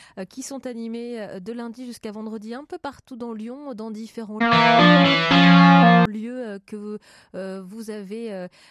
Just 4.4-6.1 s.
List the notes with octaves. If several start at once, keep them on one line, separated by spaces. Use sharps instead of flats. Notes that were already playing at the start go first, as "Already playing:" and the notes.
Already playing: A#3
E3
F3 D4
C#4
E3
F3 C#4
A#3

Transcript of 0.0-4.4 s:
qui sont animées de lundi jusqu'à vendredi un peu partout dans Lyon, dans différents